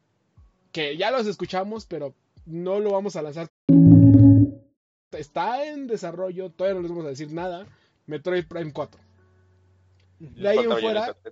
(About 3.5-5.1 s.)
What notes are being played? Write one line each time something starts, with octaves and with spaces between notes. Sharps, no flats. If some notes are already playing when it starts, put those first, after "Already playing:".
E3 C#4
A2
C#4
A2
C#4
A2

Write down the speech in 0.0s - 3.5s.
que ya los escuchamos, pero no lo vamos a lanzar.